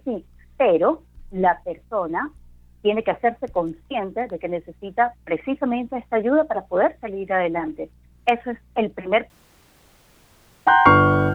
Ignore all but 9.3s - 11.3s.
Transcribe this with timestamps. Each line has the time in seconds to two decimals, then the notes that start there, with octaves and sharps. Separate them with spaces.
10.67 F#5 G5 A#5 C6 F#6 G6
10.85 G1 D4 B4 C#6 F6 C7